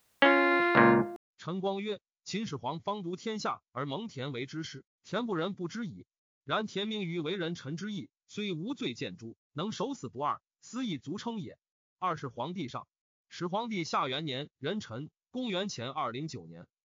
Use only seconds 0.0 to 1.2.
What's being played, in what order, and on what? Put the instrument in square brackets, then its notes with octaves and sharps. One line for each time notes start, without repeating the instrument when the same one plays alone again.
[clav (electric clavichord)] C#4 [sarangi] F4
[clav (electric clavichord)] C#2 A#2